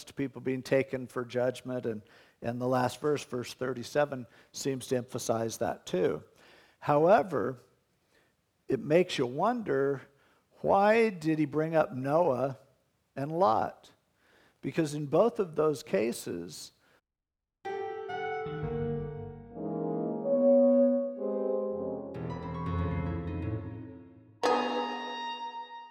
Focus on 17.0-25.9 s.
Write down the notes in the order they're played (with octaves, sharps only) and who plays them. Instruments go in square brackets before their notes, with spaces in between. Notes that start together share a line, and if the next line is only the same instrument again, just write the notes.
[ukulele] G4 [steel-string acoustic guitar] A4 F#5
[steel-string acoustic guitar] D3 A4 [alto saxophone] F#5
[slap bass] D#3
[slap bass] G1 [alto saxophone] A#3
[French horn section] E3 G#3 A#3 C#4 D#4
B3 C#5
G#3 C4 G4 B4 C5
F2 C3 F3 G#3 C#4
[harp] E1
B5
C4
C#6
F2
C#2
C7
E4
D#4
A2
[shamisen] B3 G#4 [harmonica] A#5